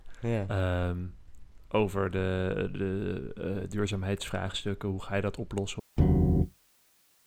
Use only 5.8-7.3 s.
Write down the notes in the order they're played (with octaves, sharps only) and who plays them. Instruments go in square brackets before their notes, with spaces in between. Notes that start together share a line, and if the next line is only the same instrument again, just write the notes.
[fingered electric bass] F1 D#2 C#3 F#3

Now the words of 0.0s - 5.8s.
ja. Ehm, over de, de eh, duurzaamheidsvraagstukken. Hoe ga je dat oplossen?